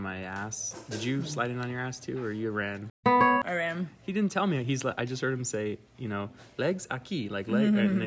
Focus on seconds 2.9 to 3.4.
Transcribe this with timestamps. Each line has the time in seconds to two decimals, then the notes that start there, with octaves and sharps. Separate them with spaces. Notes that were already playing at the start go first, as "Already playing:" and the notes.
3.06 B3
3.21 C#5